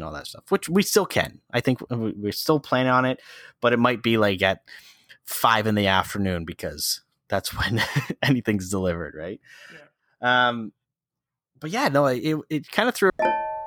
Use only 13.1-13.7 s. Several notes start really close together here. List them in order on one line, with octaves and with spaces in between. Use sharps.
D#5 A5 C#5